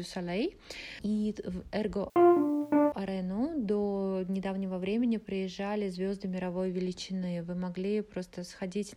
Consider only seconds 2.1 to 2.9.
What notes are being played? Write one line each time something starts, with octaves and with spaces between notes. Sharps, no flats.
F4
D4
D4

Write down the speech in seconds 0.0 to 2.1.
Солей». И в Эрго